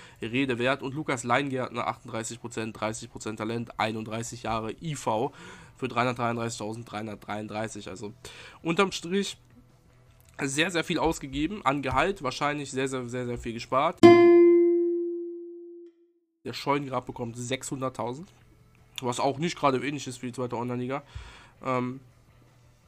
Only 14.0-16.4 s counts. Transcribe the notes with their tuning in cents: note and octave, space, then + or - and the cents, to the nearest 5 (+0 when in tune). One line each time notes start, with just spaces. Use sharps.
F4 -25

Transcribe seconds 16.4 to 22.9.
Der Scheungrab bekommt 600.000, was auch nicht gerade wenig ist für die zweite Online-Liga. Ähm,